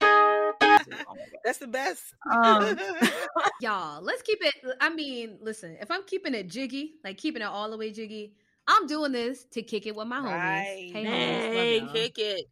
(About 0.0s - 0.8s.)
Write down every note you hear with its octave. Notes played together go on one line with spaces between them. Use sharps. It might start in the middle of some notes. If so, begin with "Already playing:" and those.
D#4 G#4 D#5 G#5
D#4 G#4 D#5 G#5